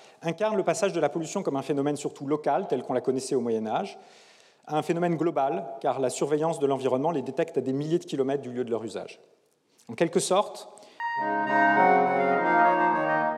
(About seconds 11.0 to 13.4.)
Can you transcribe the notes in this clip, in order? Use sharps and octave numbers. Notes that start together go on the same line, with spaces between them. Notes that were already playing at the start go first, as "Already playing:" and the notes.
Already playing: A#5
C#3 G#3 D#4
C#3 G#3 D#4 A#5
C#3 F#3 C4 F#5
C#3 F#3 C4 F#5
F5
F3 A#3 D#4 D#5
F5
D#5
F3 A#3 D#4 C#5
C5
D#3 A#3 D#4 C#5
D#5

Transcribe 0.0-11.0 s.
incarnent le passage de la pollution comme un phénomène surtout local, tel qu'on la connaissait au Moyen Âge, à un phénomène global, car la surveillance de l'environnement les détecte à des milliers de kilomètres du lieu de leur usage. En quelque sorte,